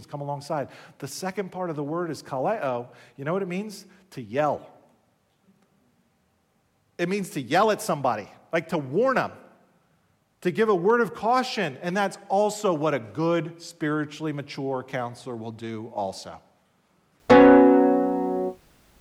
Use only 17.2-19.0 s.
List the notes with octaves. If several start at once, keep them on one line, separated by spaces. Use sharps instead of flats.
F#3 B3 C#4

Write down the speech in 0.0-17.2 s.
Come alongside. The second part of the word is kaleo. You know what it means? To yell. It means to yell at somebody, like to warn them to give a word of caution. And that's also what a good, spiritually mature counselor will do, also.